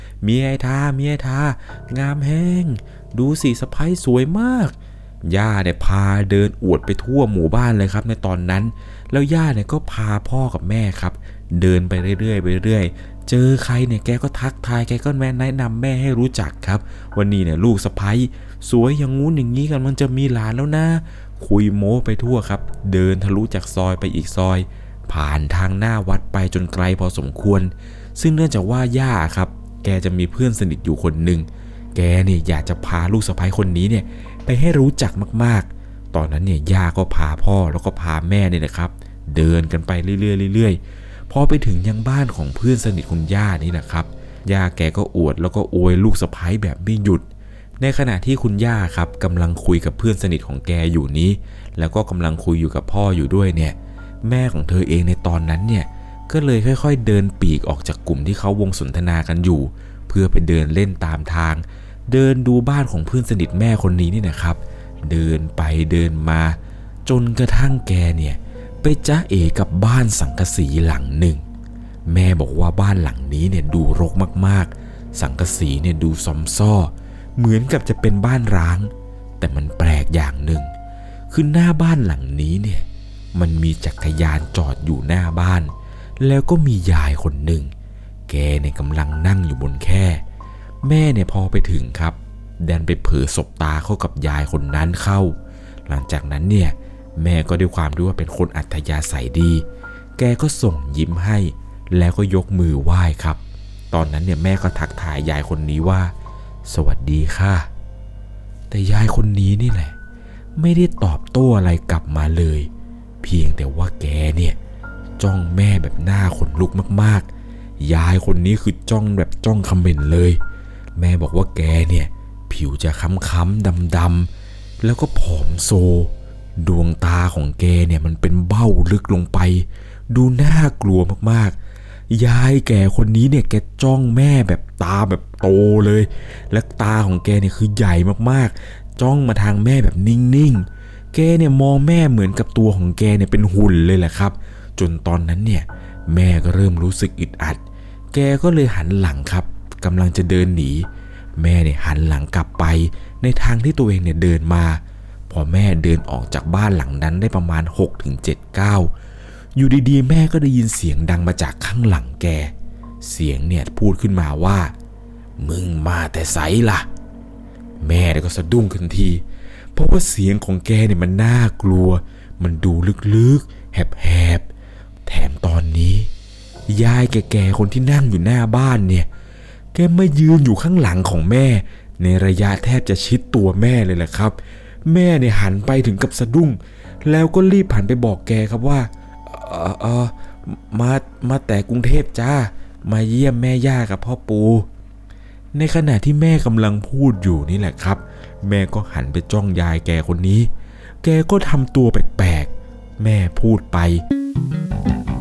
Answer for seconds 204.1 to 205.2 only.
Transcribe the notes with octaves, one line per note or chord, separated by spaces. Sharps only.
C#4
C3 E3
D#3 F#3
F#1 G#2
G1 G2 G3 B3
F#1 B1 G2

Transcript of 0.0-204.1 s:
มีไอ้ทามีไอ้ทางามแห้งดูสิสะพ้ายสวยมากย่าเนี่ยพาเดินอวดไปทั่วหมู่บ้านเลยครับในตอนนั้นแล้วย่าเนี่ยก็พาพ่อกับแม่ครับเดินไปเรื่อยๆไปเรื่อยๆเจอใครเนี่ยแกก็ทักทายแกก็แม่แนะนำแม่ให้รู้จักครับวันนี้เนี่ยลูกสะพ้ายสวยอย่างงู้นอย่างนี้กันมันจะมีหลานแล้วนะคุยโม้ไปทั่วครับเดินทะลุจากซอยไปอีกซอยผ่านทางหน้าวัดไปจนไกลพอสมควรซึ่งเนื่องจากว่าย่าครับแกจะมีเพื่อนสนิทอยู่คนหนึ่งแกเนี่ยอยากจะพาลูกสะใภ้คนนี้เนี่ยไปให้รู้จักมากๆ ตอนนั้นเนี่ยย่าก็พาพ่อแล้วก็พาแม่เนี่ยนะครับเดินกันไปเรื่อยๆเรื่อยๆ พอไปถึงยังบ้านของเพื่อนสนิทคุณย่านี่แหละครับย่าแกก็อวดแล้วก็อวยลูกสะใภ้แบบไม่หยุดในขณะที่คุณย่าครับกำลังคุยกับเพื่อนสนิทของแกอยู่นี้แล้วก็กำลังคุยอยู่กับพ่ออยู่ด้วยเนี่ยแม่ของเธอเองในตอนนั้นเนี่ยก็เลยค่อยๆ เดินปีกออกจากกลุ่มที่เขาวงสนทนากันอยู่เพื่อไปเดินเล่นตามทางเดินดูบ้านของเพื่อนสนิทแม่คนนี้นี่นะครับเดินไปเดินมาจนกระทั่งแกเนี่ยไปจ้าเอกับบ้านสังกะสีหลังหนึ่งแม่บอกว่าบ้านหลังนี้เนี่ยดูรกมากๆ สังกะสีเนี่ยดูซอมซ่อเหมือนกับจะเป็นบ้านร้างแต่มันแปลกอย่างหนึ่งคือหน้าบ้านหลังนี้เนี่ยมันมีจักรยานจอดอยู่หน้าบ้านแล้วก็มียายคนหนึ่งแกเนี่ยกำลังนั่งอยู่บนแค่แม่เนี่ยพอไปถึงครับดันไปเผลอสบตาเข้ากับยายคนนั้นเข้าหลังจากนั้นเนี่ยแม่ก็ด้วยความที่ว่าเป็นคนอัธยาศัยดีแกก็ส่งยิ้มให้แล้วก็ยกมือไหว้ครับตอนนั้นเนี่ยแม่ก็ทักทายยายคนนี้ว่าสวัสดีค่ะแต่ยายคนนี้นี่แหละไม่ได้ตอบโต้อะไรกลับมาเลยเพียงแต่ว่าแกเนี่ยจ้องแม่แบบหน้าขนลุกมากๆ ยายคนนี้คือจ้องแบบจ้องคำเมนเลยแม่บอกว่าแกเนี่ยผิวจะค้ำๆดำๆแล้วก็ผอมโซดวงตาของแกเนี่ยมันเป็นเบ้าลึกลงไปดูน่ากลัวมากๆ ยายแกคนนี้เนี่ยแกจ้องแม่แบบตาแบบโตเลยและตาของแกเนี่ยคือใหญ่มากๆ จ้องมาทางแม่แบบนิ่งๆแกเนี่ยมองแม่เหมือนกับตัวของแกเนี่ยเป็นหุ่นเลยแหละครับจนตอนนั้นเนี่ยแม่ก็เริ่มรู้สึกอึดอัดแกก็เลยหันหลังครับกำลังจะเดินหนีแม่เนี่ยหันหลังกลับไปในทางที่ตัวเองเนี่ยเดินมาพอแม่เดินออกจากบ้านหลังนั้นได้ประมาณ 6-7ก้าว อยู่ดีๆ แม่ก็ได้ยินเสียงดังมาจากข้างหลังแกเสียงเนี่ยพูดขึ้นมาว่ามึงมาแต่ไสล่ะแม่ก็สะดุ้งทันทีเพราะว่าเสียงของแกเนี่ยมันน่ากลัวมันดูลึกๆ แหบๆ แถมตอนนี้ยายแก่ๆคนที่นั่งอยู่หน้าบ้านเนี่ยแกมายืนอยู่ข้างหลังของแม่ในระยะแทบจะชิดตัวแม่เลยแหละครับแม่เนี่ยหันไปถึงกับสะดุ้งแล้วก็รีบหันไปบอกแกครับว่าเออเออมามาแต่กรุงเทพจ้ามาเยี่ยมแม่ย่ากับพ่อปูในขณะที่แม่กำลังพูดอยู่นี่แหละครับแม่ก็หันไปจ้องยายแกคนนี้แกก็ทำตัวแปลกๆ แม่พูดไป